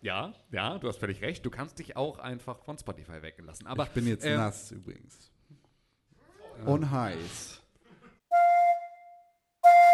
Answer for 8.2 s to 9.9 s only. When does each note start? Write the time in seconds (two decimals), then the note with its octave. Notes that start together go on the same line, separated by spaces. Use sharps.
8.32 F5
9.64 F5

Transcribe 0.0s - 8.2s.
Ja, ja, du hast völlig recht. Du kannst dich auch einfach von Spotify weglassen. Aber ich bin jetzt ähm, nass übrigens. Und heiß.